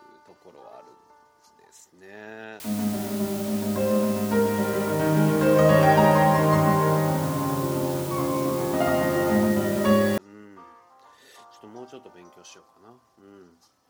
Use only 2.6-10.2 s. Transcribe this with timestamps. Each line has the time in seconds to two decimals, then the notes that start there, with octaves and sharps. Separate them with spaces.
2.64 G#2
2.79 G#2
2.93 G3
3.07 G#2
3.20 G3
3.34 G3
3.48 G#2
3.62 G#2
3.75 G3 C5
3.90 G#2
4.03 G#2
4.16 G#2
4.31 G#2 A#4
4.45 G#2
4.58 G3
4.73 G3
4.87 D#3
5.00 D#3
5.15 G#3
5.28 D#3
5.41 D#3 C5
5.56 D#3 D#5
5.69 G2 C#5
5.83 D#3 G5
5.96 G#3 A#5
6.10 D#3 C6
6.24 G2
6.34 D#3 C6
6.52 G2 C6
6.65 G2
6.79 D#3
6.94 G2
7.08 F2
7.22 C#3
7.35 C#3
7.49 C#3
7.62 F3
7.76 F2
7.91 C#3
8.05 F3
8.11 C#6
8.18 C#3 C6
8.32 F3
8.45 F3
8.60 C#3
8.73 F2 D#5
8.80 F5
8.87 F2 D#5
9.01 F3
9.15 F3
9.29 G#2
9.43 G#2
9.56 G3
9.70 G3
9.84 G#2 C#5